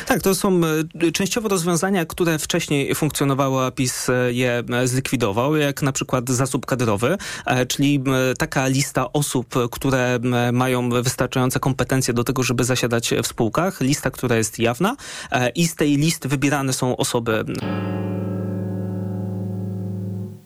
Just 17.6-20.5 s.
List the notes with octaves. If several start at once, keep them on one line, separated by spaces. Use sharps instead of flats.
G#2 D3 F#3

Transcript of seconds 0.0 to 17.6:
Tak, to są e, częściowo rozwiązania, które wcześniej funkcjonowały, a PiS e, je e, zlikwidował, jak na przykład zasób kadrowy, czyli taka lista osób, które mają wystarczające kompetencje do tego, żeby zasiadać w spółkach, lista, która jest jawna i z tej listy wybierane są osoby,